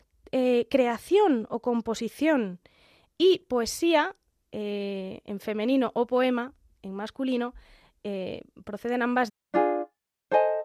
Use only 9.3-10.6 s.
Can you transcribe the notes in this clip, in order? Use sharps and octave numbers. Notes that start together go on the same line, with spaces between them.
D4 F4 G#4
A4 C5 D#5 G#5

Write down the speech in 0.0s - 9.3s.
eh, creación o composición. Y poesía eh, en femenino o poema en masculino, eh, proceden ambas